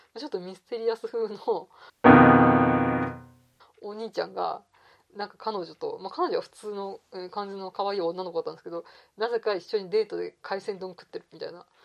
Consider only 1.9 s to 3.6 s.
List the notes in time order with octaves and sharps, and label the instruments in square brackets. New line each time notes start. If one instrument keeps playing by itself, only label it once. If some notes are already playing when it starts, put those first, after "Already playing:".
[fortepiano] F2 B2 D#3 B3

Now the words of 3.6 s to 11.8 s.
お兄ちゃんが、なんか彼女と、まあ、彼女は普通の感じの可愛い女の子だったんですけど、なぜか一緒にデートで海鮮丼食ってるみたいな